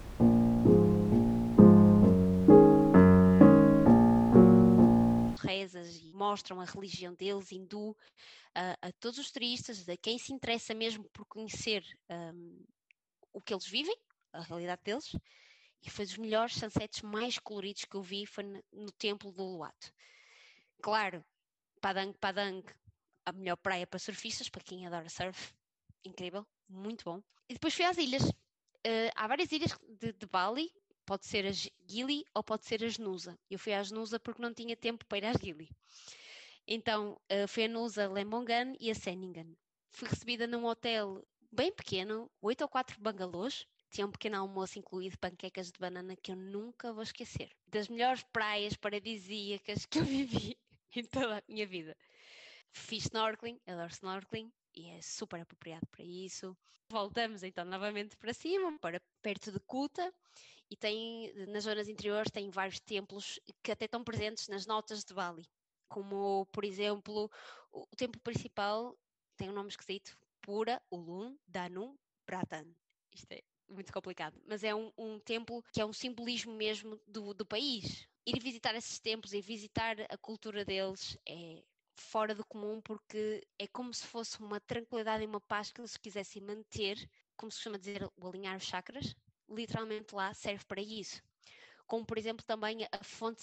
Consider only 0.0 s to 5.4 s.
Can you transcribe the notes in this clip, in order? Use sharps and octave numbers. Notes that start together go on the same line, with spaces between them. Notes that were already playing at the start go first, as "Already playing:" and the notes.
A#1
G#2 F3 G#3
A#1
G#2 F3 G#3
F#2
D#3 G#3 C#4 G#4
F#2
D#3 G#3 C#4 G#4
A#1
A#2 F#3
A#1